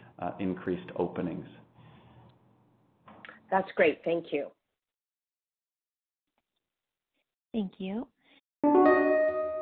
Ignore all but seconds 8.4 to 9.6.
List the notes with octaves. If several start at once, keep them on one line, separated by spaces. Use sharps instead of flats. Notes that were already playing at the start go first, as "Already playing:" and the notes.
D4
F#4
D#5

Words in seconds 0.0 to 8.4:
uh, increased openings. That's great. Thank you. Thank you.